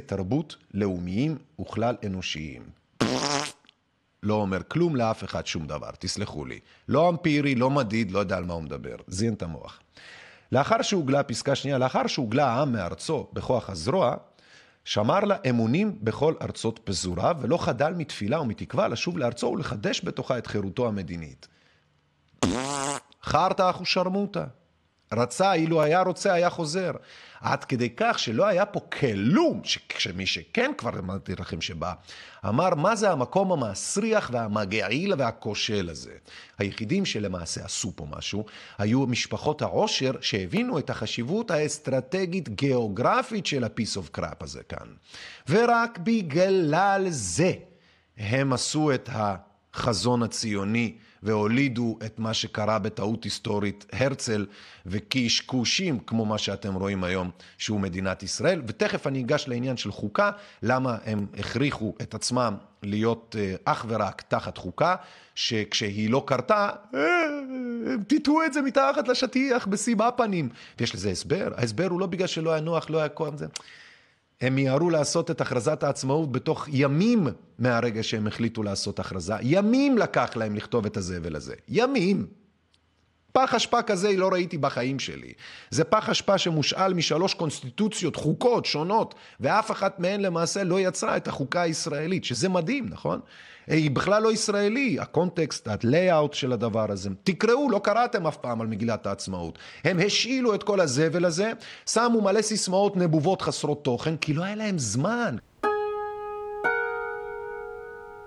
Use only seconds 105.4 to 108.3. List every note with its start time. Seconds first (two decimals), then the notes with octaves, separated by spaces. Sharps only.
105.63 G#4 G#5
106.64 A#4 F#5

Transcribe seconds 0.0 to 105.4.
תרבות לאומיים וכלל אנושיים. לא אומר כלום לאף אחד שום דבר, תסלחו לי. לא אמפירי, לא מדיד, לא יודע על מה הוא מדבר. זין את המוח. לאחר שהוגלה, פסקה שנייה, לאחר שהוגלה העם מארצו בכוח הזרוע, שמר לה אמונים בכל ארצות פזורה, ולא חדל מתפילה ומתקווה לשוב לארצו ולחדש בתוכה את חירותו המדינית. חרטא אחושרמוטה. רצה, אילו היה רוצה, היה חוזר. עד כדי כך שלא היה פה כלום, שמי שכן כבר אמרתי לכם שבא, אמר מה זה המקום המסריח והמגעיל והכושל הזה. היחידים שלמעשה עשו פה משהו, היו משפחות העושר שהבינו את החשיבות האסטרטגית גיאוגרפית של ה-piece of crap הזה כאן. ורק בגלל זה הם עשו את החזון הציוני. והולידו את מה שקרה בטעות היסטורית הרצל וקשקושים כמו מה שאתם רואים היום שהוא מדינת ישראל. ותכף אני אגש לעניין של חוקה למה הם הכריחו את עצמם להיות אה, אך ורק תחת חוקה שכשהיא לא קרתה אה, טיטו את זה מתחת לשטיח בסיבה פנים ויש לזה הסבר? ההסבר הוא לא בגלל שלא היה נוח לא היה כוח הם מיהרו לעשות את הכרזת העצמאות בתוך ימים מהרגע שהם החליטו לעשות הכרזה. ימים לקח להם לכתוב את הזבל הזה. ימים. פח אשפה כזה לא ראיתי בחיים שלי. זה פח אשפה שמושאל משלוש קונסטיטוציות, חוקות שונות, ואף אחת מהן למעשה לא יצרה את החוקה הישראלית, שזה מדהים, נכון? היא בכלל לא ישראלי, הקונטקסט, ה-layout של הדבר הזה. תקראו, לא קראתם אף פעם על מגילת העצמאות. הם השאילו את כל הזבל הזה, שמו מלא סיסמאות נבובות חסרות תוכן, כי לא היה להם זמן,